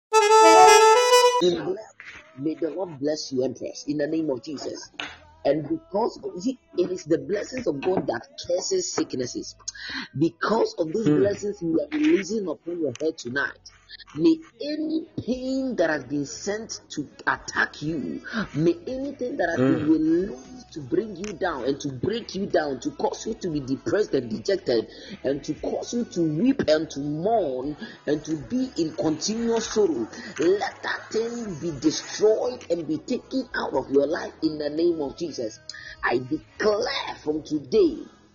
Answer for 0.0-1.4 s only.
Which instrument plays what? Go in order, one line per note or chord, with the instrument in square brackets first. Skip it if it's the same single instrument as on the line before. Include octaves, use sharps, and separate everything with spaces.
[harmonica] A4
G#4
A4
E4
F#4
G#4
A4
B4
B4
B4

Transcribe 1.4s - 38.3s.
In may the Lord bless you, Empress, in the name of Jesus. And because it is the blessings of God that curses sicknesses. Because of these mm. blessings we are releasing upon your head tonight. May any pain that has been sent to attack you, may anything that has mm. been released to bring you down and to break you down, to cause you to be depressed and dejected, and to cause you to weep and to mourn and to be in continuous sorrow, let that thing be destroyed and be taken out of your life in the name of Jesus. I declare from today